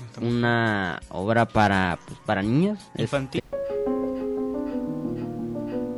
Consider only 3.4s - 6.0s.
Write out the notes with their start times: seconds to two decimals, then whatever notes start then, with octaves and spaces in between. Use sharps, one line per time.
3.53 C#5
3.70 G#4
3.86 C4
4.03 C5
4.20 G#4
4.37 C4
4.54 D4
4.71 B3
4.87 D#3
5.05 A#2
5.22 A#3
5.39 A#2
5.55 D4
5.72 B3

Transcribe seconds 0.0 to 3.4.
una obra para pues, para niños, Infantil.